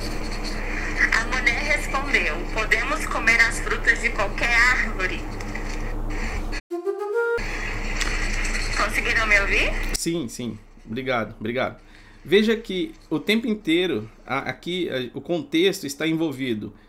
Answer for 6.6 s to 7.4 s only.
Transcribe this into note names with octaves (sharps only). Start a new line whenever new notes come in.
F4
G4
G#4
A#4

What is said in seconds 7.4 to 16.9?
Conseguiram me ouvir? Sim, sim. Obrigado, obrigado. Veja que o tempo inteiro, aqui, o contexto está envolvido